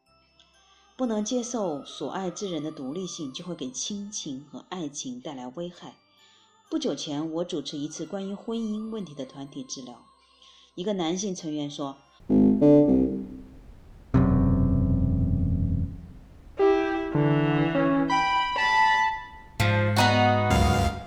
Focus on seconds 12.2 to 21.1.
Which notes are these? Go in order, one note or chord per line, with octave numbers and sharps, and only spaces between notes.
G#1
D3
C2
E1 F#2 C3
E4 G4
D3 E3
C#4
G5 B5
A5 B5
G#2 F3
B3 D#4 F#4
C#2 F#2 F5